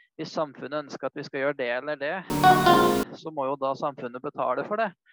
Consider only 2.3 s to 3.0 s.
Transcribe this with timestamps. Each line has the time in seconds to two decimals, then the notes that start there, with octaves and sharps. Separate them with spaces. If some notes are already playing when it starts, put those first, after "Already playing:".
Already playing: D3 F#3 A#3
2.44 F#4
2.66 D#3 G#3 C4 F4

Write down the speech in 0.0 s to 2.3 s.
hvis samfunnet ønsker at vi skal gjøre det eller det,